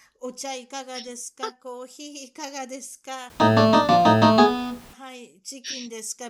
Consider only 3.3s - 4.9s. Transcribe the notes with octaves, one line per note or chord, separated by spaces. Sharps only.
A2 D#4
A3 D4
D4 D#4
F3 D4
A2 D#4
A3 D#4
B3 G#4